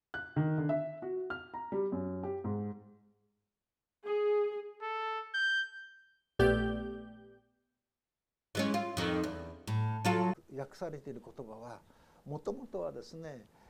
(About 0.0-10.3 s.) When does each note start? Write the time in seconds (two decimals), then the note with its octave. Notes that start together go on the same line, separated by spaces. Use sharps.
0.14 F#6
0.36 D#3
0.58 D3
0.69 E5
1.02 F#4
1.30 F6
1.54 A#5
1.72 G3
1.92 F#2
2.23 G4
2.44 G#2
4.05 G#4
4.82 A4
5.34 G6
6.39 A#1 A3 B3 G4 D5 G6
8.55 E3 G#3 C#4
8.74 F4
8.97 F2 D#3
9.23 E2
9.67 A2
10.05 F#3 F4 A4